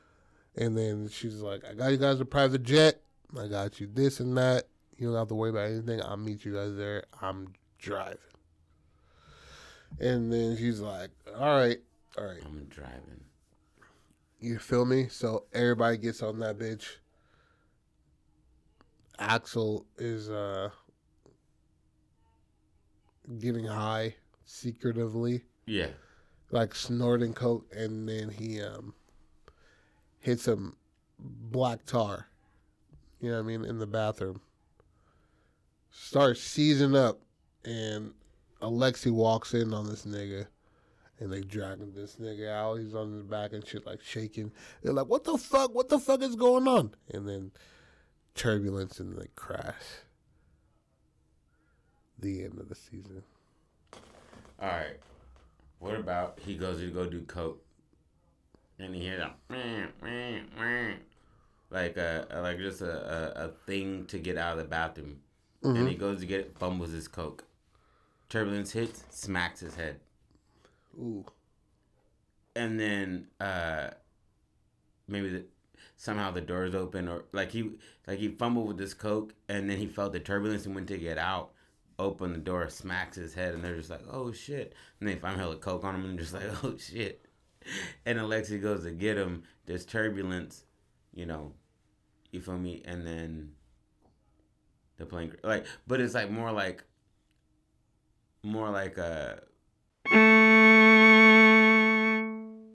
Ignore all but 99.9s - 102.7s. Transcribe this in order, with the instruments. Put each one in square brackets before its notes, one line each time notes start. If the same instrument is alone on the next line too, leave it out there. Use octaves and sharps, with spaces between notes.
[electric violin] A3 C#6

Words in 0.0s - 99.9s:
And then she's like, I got you guys a private jet. I got you this and that. You don't have to worry about anything. I'll meet you guys there. I'm driving. And then she's like, All right, all right. I'm driving. You feel me? So everybody gets on that bitch. Axel is uh getting high secretively. Yeah. like snorting coke, and then he um hits some black tar. You know what I mean in the bathroom. Starts seizing up, and Alexi walks in on this nigga, and they dragging this nigga out. He's on his back and shit, like shaking. They're like, "What the fuck? What the fuck is going on?" And then turbulence and they crash. The end of the season. All right. What about he goes to go do coke, and he a "Meh, meh, meh," like a a- like just a, a, a thing to get out of the bathroom, and he goes to get it, fumbles his coke. Turbulence hits, smacks his head, Ooh. and then uh, maybe the, somehow the doors open or like he like he fumbled with this coke, and then he felt the turbulence and went to get out. Open the door, smacks his head, and they're just like, "Oh shit!" And they find hella coke on him, and just like, "Oh shit!" And Alexi goes to get him. There's turbulence, you know, you feel me? And then the plane, like, but it's like more like, more like uh,